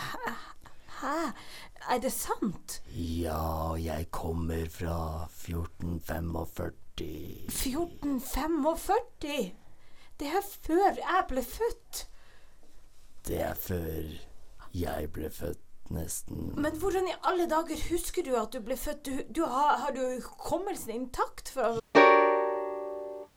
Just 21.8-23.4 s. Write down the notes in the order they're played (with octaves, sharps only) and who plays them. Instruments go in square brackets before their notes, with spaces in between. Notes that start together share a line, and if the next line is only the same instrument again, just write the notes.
[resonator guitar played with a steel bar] D4 F#4 G4 A#4 C#5 D5